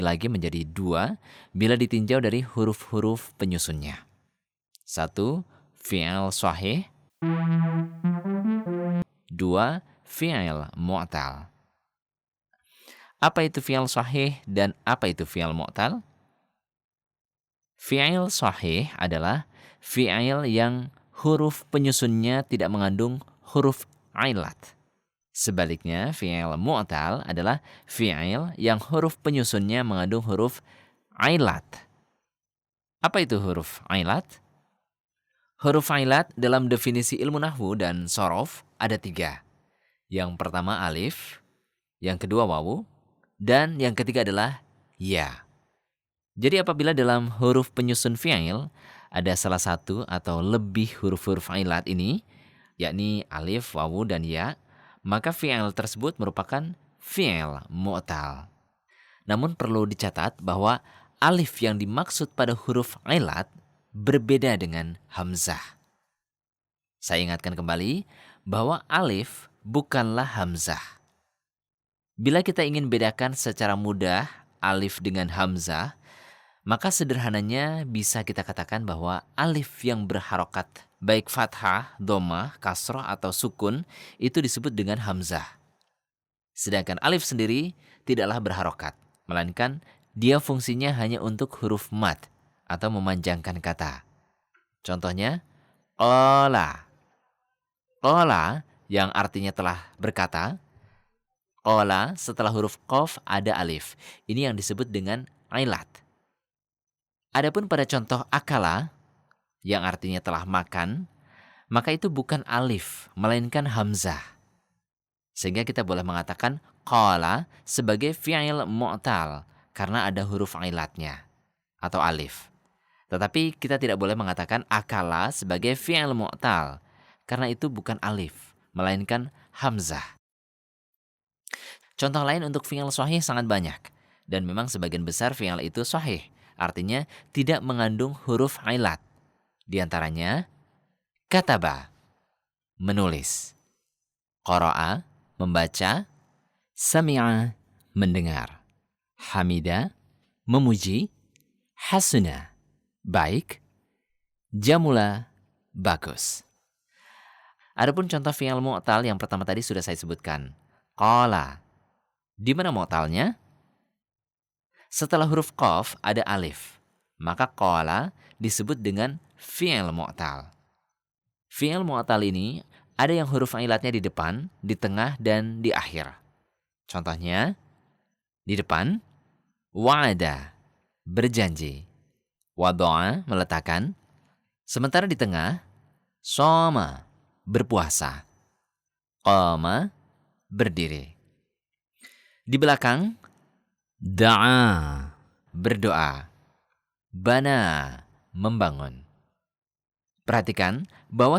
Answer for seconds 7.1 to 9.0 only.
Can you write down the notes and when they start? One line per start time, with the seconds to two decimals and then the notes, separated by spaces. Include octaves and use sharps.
7.22 E3
8.04 F3
8.24 G3
8.44 A3
8.66 F3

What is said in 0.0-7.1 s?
lagi menjadi dua bila ditinjau dari huruf-huruf penyusunnya. Satu, fi'al sahih.